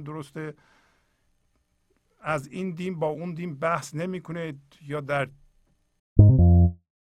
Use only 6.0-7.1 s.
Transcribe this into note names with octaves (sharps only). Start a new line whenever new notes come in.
G#2
C3
F2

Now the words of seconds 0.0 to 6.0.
درسته. از این دین با اون دین بحث نمی‌کنه یا در